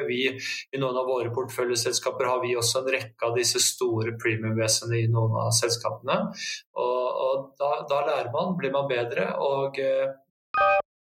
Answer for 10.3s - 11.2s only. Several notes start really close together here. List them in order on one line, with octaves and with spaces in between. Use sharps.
D#6 G5 D5